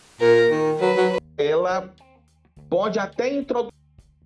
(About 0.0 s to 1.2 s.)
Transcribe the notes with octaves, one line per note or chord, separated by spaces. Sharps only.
A#2 A#4
D#3
F#3 B4
F#3